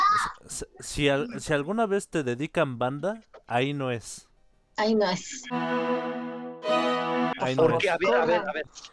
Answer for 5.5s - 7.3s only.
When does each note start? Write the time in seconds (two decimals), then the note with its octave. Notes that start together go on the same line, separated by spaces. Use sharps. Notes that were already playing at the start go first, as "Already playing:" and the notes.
Already playing: E3 B3
6.65 E3 B3 B4 D#5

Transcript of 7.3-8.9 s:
Ahí no ¿Por es. A ver, a ver, a ver.